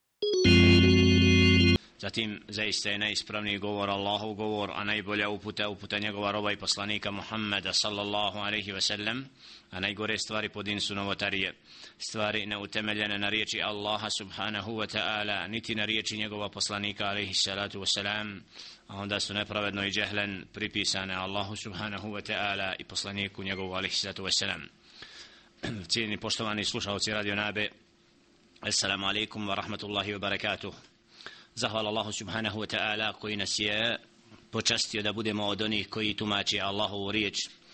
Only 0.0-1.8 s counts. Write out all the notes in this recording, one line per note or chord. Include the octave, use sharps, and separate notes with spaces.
G#4
F#4
F#2 F3 G#3 C4 F4
F#4
F#4
F4